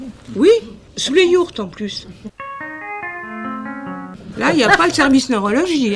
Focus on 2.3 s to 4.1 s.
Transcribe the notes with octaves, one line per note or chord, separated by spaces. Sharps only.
C#5
D#4
G#4
F4
A3
C4
C#4
F#3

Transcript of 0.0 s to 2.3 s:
Oui, sous les yourtes en plus.